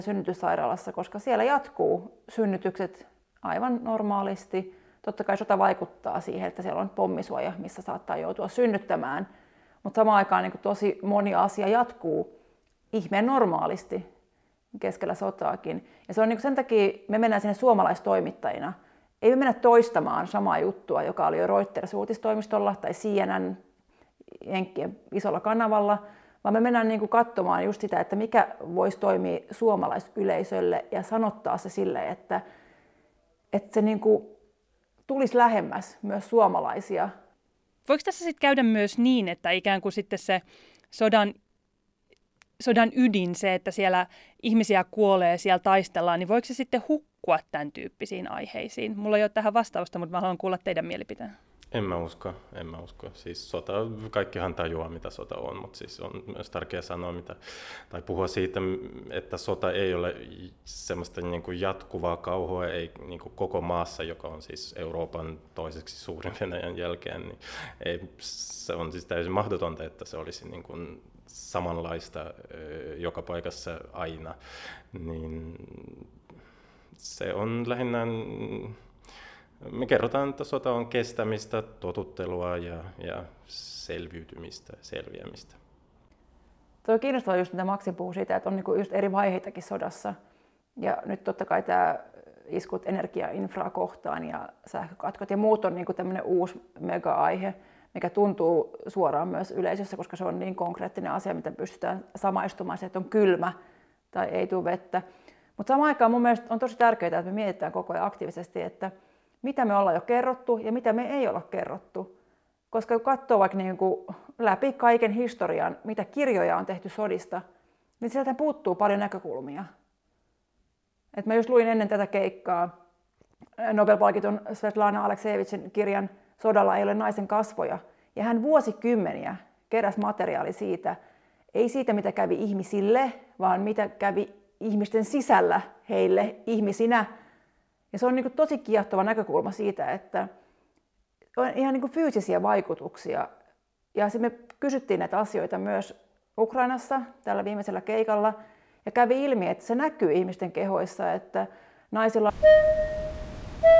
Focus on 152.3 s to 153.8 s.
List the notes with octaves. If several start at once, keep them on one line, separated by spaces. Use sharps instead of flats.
D#5
E5